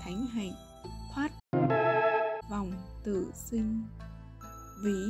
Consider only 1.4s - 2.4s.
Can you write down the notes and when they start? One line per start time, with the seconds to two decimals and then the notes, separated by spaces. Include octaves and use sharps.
1.53 C3 D#3 F4
1.70 A4 E5 G#5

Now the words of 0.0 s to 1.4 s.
thánh hạnh, thoát